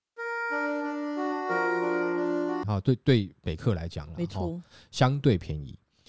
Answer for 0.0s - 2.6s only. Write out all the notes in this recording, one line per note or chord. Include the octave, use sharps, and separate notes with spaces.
A#4
D4
D4
F#4
F3 A#4
D4
D4
F#4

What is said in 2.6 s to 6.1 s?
好，对对，北客来讲，没错，相对便宜。